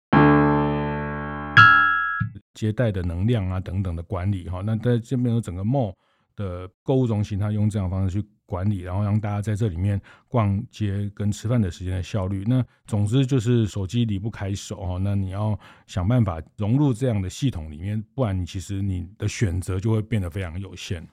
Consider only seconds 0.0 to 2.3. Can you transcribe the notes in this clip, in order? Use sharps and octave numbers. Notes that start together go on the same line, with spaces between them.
D2 D3
E6 F6 G#6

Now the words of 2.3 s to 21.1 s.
接待的能量啊等等的管理哈，那在这边有整个 mall 的购物中心，它用这样的方式去。管理，然后让大家在这里面逛街跟吃饭的时间的效率。那总之就是手机离不开手哦。那你要想办法融入这样的系统里面，不然你其实你的选择就会变得非常有限。